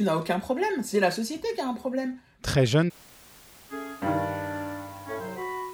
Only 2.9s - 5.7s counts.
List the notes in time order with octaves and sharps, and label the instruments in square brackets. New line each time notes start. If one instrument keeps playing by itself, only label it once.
[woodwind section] A3 C#4 G#4
[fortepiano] G2 D#3 [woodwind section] D4
[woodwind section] A2 C#4
C2 F#3 C5
F#4 B5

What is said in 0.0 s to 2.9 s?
n'as aucun problème. C'est la société qui a un problème. Très jeune,